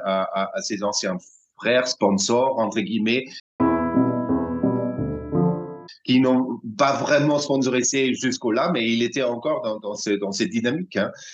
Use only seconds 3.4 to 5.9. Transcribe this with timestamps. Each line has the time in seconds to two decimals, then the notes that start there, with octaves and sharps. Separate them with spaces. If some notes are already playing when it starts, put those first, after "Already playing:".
3.60 E2 E4
3.94 B2 G3
4.29 E2
4.63 B2 G3
4.98 D2
5.32 D3 F3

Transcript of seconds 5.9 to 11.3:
qui n'ont pas vraiment sponsorisé jusqu'au là mais il était encore dans, dans, ce, cette dynamique hein.